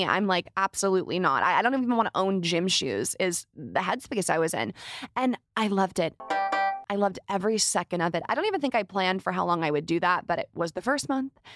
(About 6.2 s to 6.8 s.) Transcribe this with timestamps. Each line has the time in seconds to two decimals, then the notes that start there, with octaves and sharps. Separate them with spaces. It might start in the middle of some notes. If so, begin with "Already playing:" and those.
Already playing: C3 A3
6.30 G3 G4
6.52 G3 G4